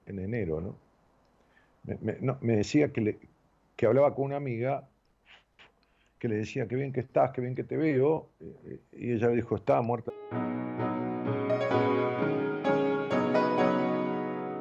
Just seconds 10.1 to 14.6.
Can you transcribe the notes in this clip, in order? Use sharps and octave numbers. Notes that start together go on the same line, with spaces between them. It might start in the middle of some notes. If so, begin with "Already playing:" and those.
Already playing: G#4
B2 F#3 B3 D#4
B2 F#3 B3 D#4
B2 G#3 C#4
D#5
C#5
B2 G#3 C#4 F#4 B4
D#3 G#3 C#4
D#3 G#3 C#4 G#4 C#5
C#3 F#3 B3 D#4 G#4 C#5
B4 D#5
C#3 F#3 B3 D#4 C#5 F#5